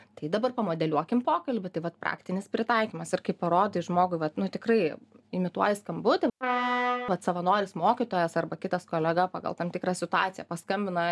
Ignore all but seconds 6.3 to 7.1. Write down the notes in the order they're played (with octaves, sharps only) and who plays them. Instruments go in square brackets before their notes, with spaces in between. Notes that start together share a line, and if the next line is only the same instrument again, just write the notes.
[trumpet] B3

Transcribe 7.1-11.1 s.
vat, savanoris mokytojas arba kitas kolega pagal tam tikrą situaciją paskambina